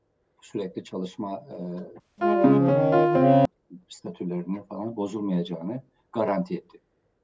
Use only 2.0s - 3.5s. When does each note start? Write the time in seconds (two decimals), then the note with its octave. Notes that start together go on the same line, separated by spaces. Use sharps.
2.20 G#3 F4
2.33 G3
2.44 C#3 G#3
2.56 F3
2.68 D#3 C#4
2.92 F4
3.08 D#3
3.15 C#3 C4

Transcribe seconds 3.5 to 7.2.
statülerinin falan bozulmayacağını garanti etti.